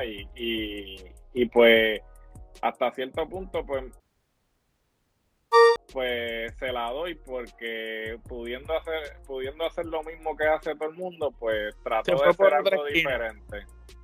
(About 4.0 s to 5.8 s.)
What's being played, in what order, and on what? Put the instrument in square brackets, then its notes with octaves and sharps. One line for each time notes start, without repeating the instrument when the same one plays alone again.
[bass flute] A#4 [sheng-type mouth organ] A#5 D6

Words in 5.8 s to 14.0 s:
pues se la doy porque pudiendo hacer pudiendo hacer lo mismo que hace todo el mundo pues trató de hacer algo diferente